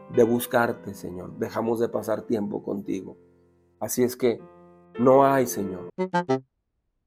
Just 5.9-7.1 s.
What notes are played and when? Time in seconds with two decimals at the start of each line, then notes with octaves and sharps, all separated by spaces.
5.98 F#3
6.14 F3
6.29 C3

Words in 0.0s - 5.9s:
de buscarte, Señor, dejamos de pasar tiempo contigo. Así es que no hay, Señor.